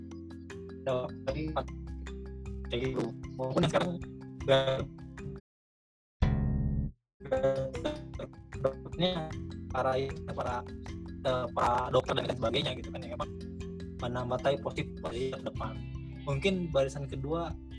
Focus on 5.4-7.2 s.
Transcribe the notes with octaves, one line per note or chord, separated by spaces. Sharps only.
D#1 C#2 B2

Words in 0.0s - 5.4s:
dari kayak gitu. Maupun sekarang